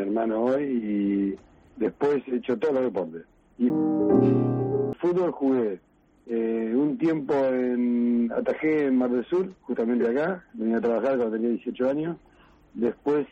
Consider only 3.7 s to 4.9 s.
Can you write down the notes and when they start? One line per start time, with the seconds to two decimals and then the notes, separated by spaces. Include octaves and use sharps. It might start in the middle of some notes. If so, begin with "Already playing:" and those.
Already playing: D#3 G3 B3
3.99 G#4
4.09 B2 G#3 C#4 F4 G4
4.59 G4
4.71 G#4